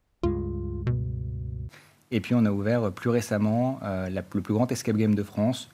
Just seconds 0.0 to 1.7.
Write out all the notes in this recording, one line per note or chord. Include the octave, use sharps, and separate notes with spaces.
C#2 G2 G#3 F4
B2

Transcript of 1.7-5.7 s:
Et puis on a ouvert plus récemment la- le plus grand escape game de France